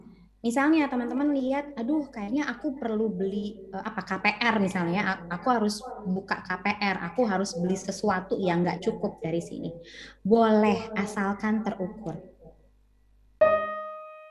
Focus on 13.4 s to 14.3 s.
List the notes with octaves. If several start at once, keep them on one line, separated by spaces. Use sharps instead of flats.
D#5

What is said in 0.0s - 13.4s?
Misalnya teman-teman lihat, aduh kayaknya aku perlu beli uh, apa KPR misalnya, aku harus buka KPR, aku harus beli sesuatu yang nggak cukup dari sini. Boleh asalkan terukur.